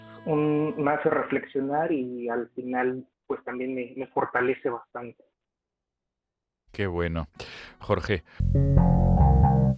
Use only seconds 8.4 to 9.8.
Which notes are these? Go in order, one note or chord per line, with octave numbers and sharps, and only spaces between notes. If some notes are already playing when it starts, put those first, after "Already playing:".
Already playing: F1
C#3
F1 F3
F2
C2 D#3
C2